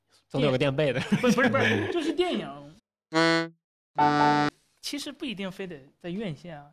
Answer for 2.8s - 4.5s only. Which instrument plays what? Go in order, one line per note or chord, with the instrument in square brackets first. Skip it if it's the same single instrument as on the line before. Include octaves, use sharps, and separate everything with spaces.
[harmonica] E3
[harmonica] D3 [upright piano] F#5 A5
[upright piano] F#5 A5